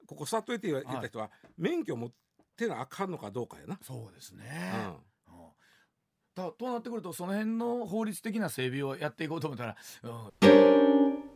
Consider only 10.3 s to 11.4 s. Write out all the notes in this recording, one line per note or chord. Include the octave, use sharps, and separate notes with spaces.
C#4 D4 G4 A#4 C5 C#5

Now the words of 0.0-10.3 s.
ここ座っといて言った人は、免許持ってなあかんのかどうかやな。そうですね、うん。うん。だとなってくるとその辺の法律的な整備をやっていこうと思ったら、うん、